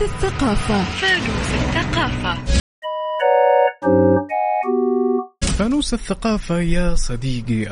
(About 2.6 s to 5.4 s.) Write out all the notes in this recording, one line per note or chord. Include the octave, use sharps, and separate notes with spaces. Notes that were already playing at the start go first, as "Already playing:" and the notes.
D#5 B5
B4 C#5 D5 F#5 A#5
G2 F#3 C#4 D#4 G4 C5
D#5 F#5 G#5
B3 F#4 G4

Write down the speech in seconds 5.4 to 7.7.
فانوس الثقافة يا صديقي